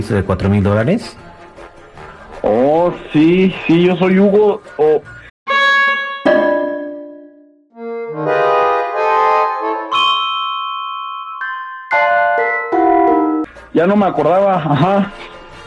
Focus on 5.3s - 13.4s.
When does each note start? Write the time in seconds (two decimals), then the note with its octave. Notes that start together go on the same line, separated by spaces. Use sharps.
5.47 C#5
6.25 D4 F4 D5 D#5
7.73 A#3
8.09 D3 D#3
8.25 F4 G4 G#4 B4 D#5
8.94 G4 A4 C5 D#5 G#5
9.61 E4 A4 C#5
9.92 C6 C#6 E6 D#7 G7
11.41 C6 G6 A6
11.91 D5 F5 A5 C6 F#6 C7
12.38 A#4 B6
12.72 E4 F4 G4 F5 F#5 B5
13.08 D#4 A#4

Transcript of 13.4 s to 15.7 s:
ya no me acordaba, ajá.